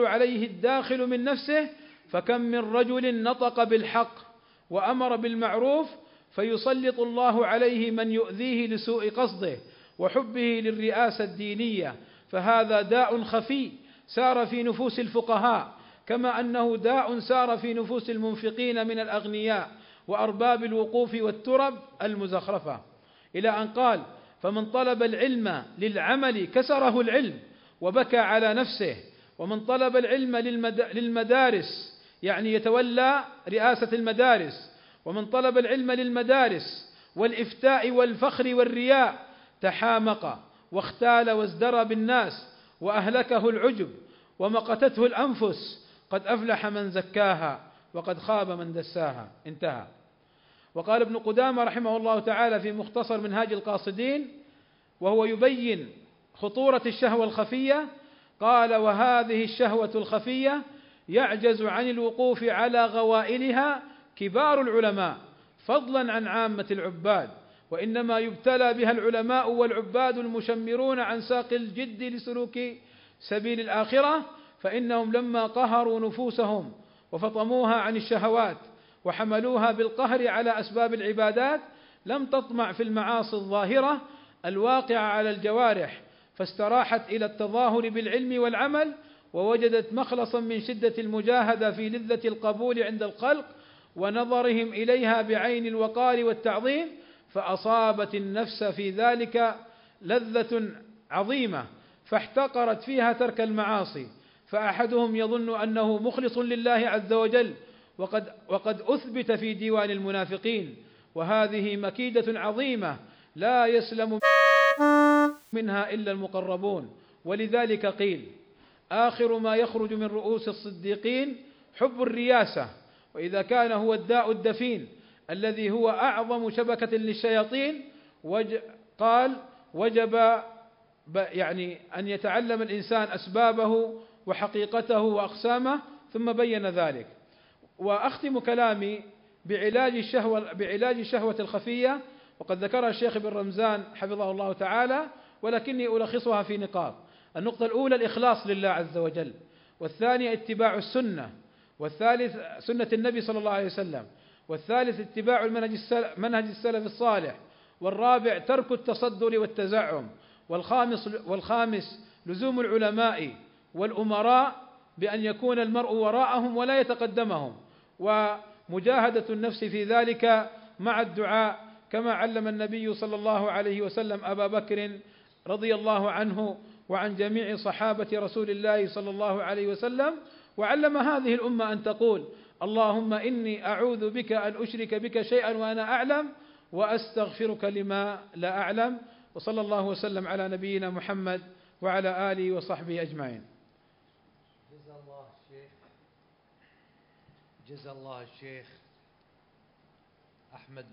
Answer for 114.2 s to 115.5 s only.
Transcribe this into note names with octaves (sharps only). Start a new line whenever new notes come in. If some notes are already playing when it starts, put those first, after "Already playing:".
C#5 D#5
D4